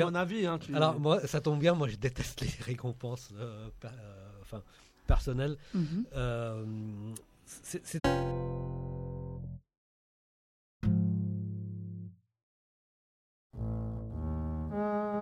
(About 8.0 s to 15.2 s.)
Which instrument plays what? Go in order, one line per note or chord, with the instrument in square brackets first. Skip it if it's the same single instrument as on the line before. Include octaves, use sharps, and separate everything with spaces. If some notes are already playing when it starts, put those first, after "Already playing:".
[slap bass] F1 [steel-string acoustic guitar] C3 B4 [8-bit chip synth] C#4 [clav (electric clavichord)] F4 G5
[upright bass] G#2 F3
[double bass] A1
D#2
G#3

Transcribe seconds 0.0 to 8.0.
bien. mon avis. Hein, tu- Alors moi, ça tombe bien. Moi, je déteste les récompenses, euh, per- euh, enfin personnelles. Mhm. Euh, c'est c'est